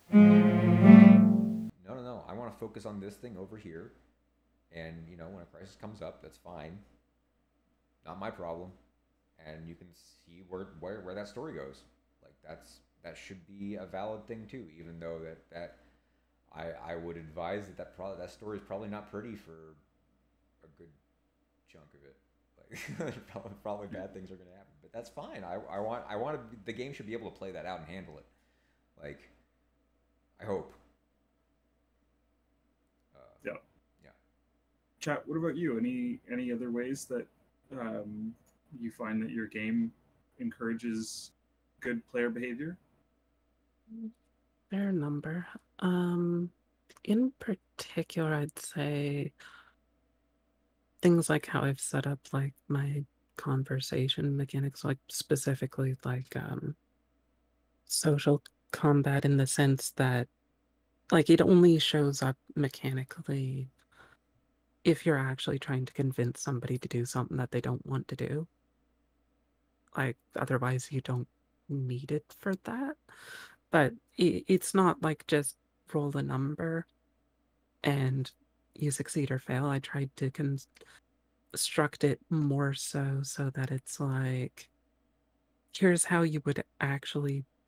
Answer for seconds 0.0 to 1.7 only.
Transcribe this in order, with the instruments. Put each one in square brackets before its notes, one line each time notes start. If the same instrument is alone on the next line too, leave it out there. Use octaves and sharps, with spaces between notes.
[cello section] A2 F3 G#3
G3 A3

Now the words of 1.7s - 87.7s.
no no no I want to focus on this thing over here, and you know when a crisis comes up, that's fine. Not my problem, and you can see where where where that story goes. Like that's that should be a valid thing too, even though that that I I would advise that that probably that story is probably not pretty for a good chunk of it. Like probably, probably bad things are going to happen, that's fine. I, I want I want to, the game should be able to play that out and handle it. Like I hope. Uh, Yeah. Yeah. Chat. What about you? Any any other ways that um, you find that your game encourages good player behavior? Fair number. Um, in particular, I'd say things like how I've set up like my conversation mechanics, like specifically like um social combat in the sense that like it only shows up mechanically if you're actually trying to convince somebody to do something that they don't want to do. Like otherwise you don't need it for that but i it's not like just roll a number and you succeed or fail. I tried to construct it more so so that it's like here's how you would actually